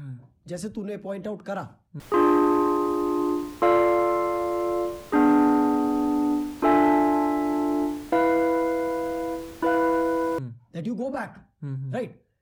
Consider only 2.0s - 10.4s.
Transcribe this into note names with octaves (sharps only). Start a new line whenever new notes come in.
D4 F4 G#4
F4 A4 D5 F5
B3 D4 G#4
D4 F4 A4 E5 G#5
E4 B4 F5
E4 B4 F5